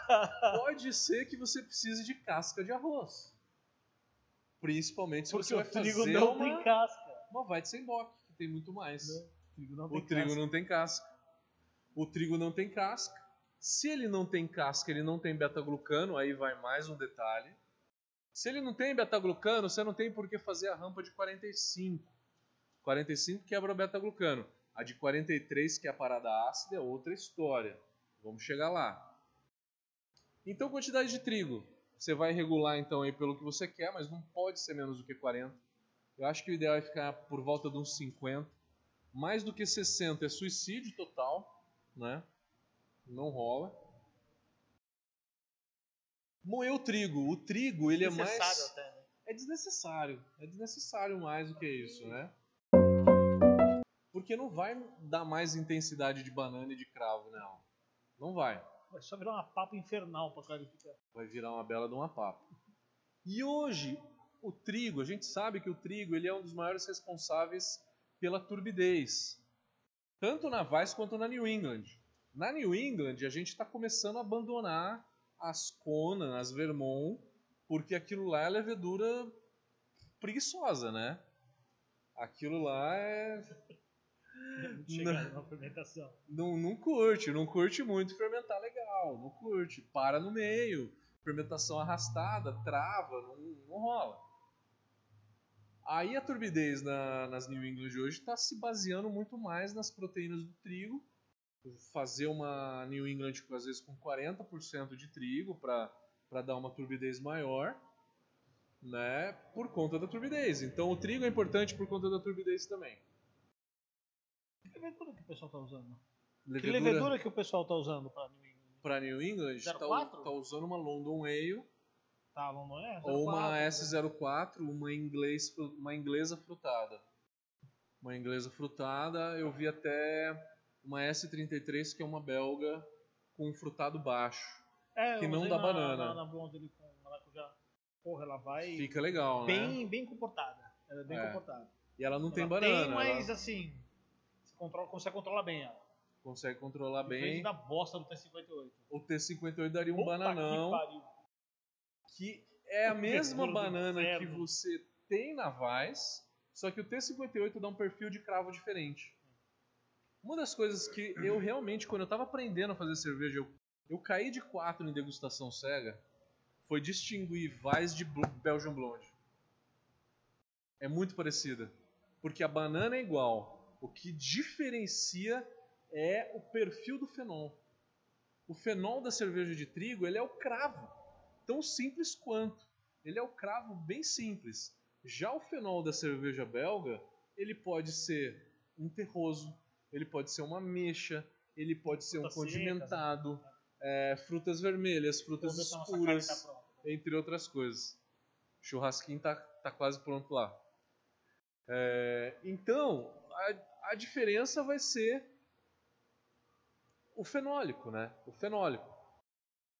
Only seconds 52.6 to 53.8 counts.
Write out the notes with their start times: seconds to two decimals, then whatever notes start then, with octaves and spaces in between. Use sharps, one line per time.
52.73 F#2 C5
53.07 F#2 C5
53.41 B3 D5
53.59 E5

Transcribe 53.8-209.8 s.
Porque não vai dar mais intensidade de banana e de cravo, não. Não vai. Vai só virar uma papa infernal para clarificar. Vai virar uma bela de uma papa. E hoje, o trigo, a gente sabe que o trigo ele é um dos maiores responsáveis pela turbidez. Tanto na Vice quanto na New England. Na New England, a gente está começando a abandonar as Conan, as Vermont, porque aquilo lá é levedura preguiçosa, né? Aquilo lá é Chegar na fermentação. Não, não curte, não curte muito fermentar legal, não curte, para no meio, fermentação arrastada, trava, não, não rola. Aí a turbidez na, nas New England hoje está se baseando muito mais nas proteínas do trigo, fazer uma New England às vezes com 40% de trigo para dar uma turbidez maior, né, por conta da turbidez. Então o trigo é importante por conta da turbidez também. Que levedura que o pessoal está usando? Levedura, Que levedura que o pessoal está usando para New England? Para New England está 04? tá usando uma London Ale Tá, não é? ou uma 04, S04, uma, inglês, uma inglesa frutada. Uma inglesa frutada, eu vi até uma S33 que é uma belga com um frutado baixo. É, que não dá na, banana. Na, na blonde ali com maracujá. Porra, ela vai Fica legal, né? bem, bem comportada. Ela é bem É. comportada. E ela não tem Ela banana, Tem, mas ela assim, você controla, consegue controlar bem ela. Consegue controlar bem. da bosta do T58. O T58 daria um Puta bananão. Que que é a mesma Verdura do banana que você tem na Vaz, só que o T58 dá um perfil de cravo diferente. Uma das coisas que eu realmente, quando eu tava aprendendo a fazer cerveja, eu, eu caí de quatro em degustação cega, foi distinguir Vaz de Belgian Blonde. É muito parecida. Porque a banana é igual. O que diferencia é o perfil do fenol. O fenol da cerveja de trigo, ele é o cravo tão simples quanto. Ele é o cravo bem simples. Já o fenol da cerveja belga, ele pode ser um terroso, ele pode ser uma ameixa, ele pode ser um secas, condimentado, é, frutas vermelhas, frutas carne escuras, tá entre outras coisas. O churrasquinho tá, tá quase pronto lá. É, então, a, a diferença vai ser o fenólico, né? O fenólico.